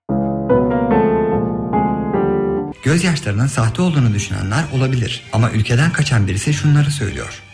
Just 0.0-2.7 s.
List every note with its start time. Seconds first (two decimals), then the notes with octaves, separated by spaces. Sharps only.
0.09 C#2 C#3 E3 G#3
0.49 C#2 B2 F#3 B3 B4
0.70 A#3 A#4
0.91 D2 C3 F3 G#3 A3 A4
1.32 C2 A#2 F3 G#3
1.73 D2 C3 F3 G#3 G#4
2.14 D#2 D3 F3 G3 G4
2.57 D3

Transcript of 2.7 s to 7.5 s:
Gözyaşlarının sahte olduğunu düşünenler olabilir ama ülkeden kaçan birisi şunları söylüyor.